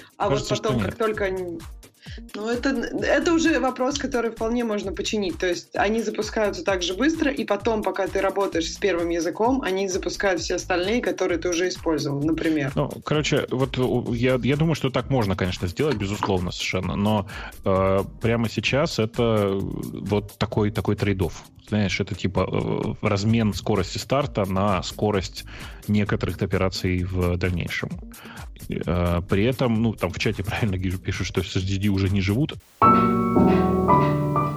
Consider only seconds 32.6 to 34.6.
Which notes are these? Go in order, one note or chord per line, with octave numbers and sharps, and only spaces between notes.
B1 A#2 F#3 C#6 E6
E1 E2 B2 F#3
D2 D3 G3 B5 D6
D6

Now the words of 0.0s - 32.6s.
а кажется, вот потом, как только они ну, это, это уже вопрос, который вполне можно починить. То есть они запускаются так же быстро, и потом, пока ты работаешь с первым языком, они запускают все остальные, которые ты уже использовал, например. Ну, короче, вот я, я думаю, что так можно, конечно, сделать, безусловно, совершенно. Но э, прямо сейчас это вот такой, такой трейдов. Знаешь, это типа э, размен скорости старта на скорость некоторых операций в дальнейшем. Э, при этом, ну, там в чате правильно пишут, что SSD уже не живут.